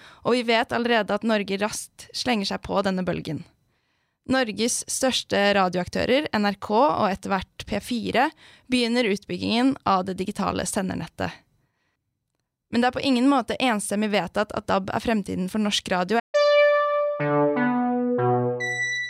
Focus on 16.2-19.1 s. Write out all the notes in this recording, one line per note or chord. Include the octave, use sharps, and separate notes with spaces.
D5
D3
B3
B2
B6